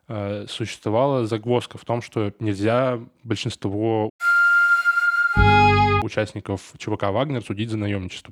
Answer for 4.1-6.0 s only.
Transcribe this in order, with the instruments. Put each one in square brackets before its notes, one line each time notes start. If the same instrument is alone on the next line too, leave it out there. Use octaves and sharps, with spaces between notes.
[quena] F6
[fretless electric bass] G1 [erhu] G#4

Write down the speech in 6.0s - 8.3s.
участников ЧВК «Вагнер» судить за наемничество,